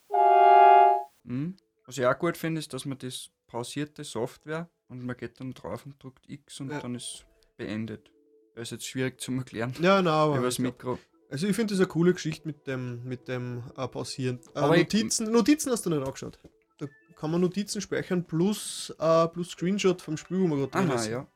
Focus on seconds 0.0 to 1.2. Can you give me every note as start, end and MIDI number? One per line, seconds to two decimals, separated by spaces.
0.13 0.98 66
0.13 0.98 67
0.13 0.98 75
0.13 0.98 77
0.13 0.98 80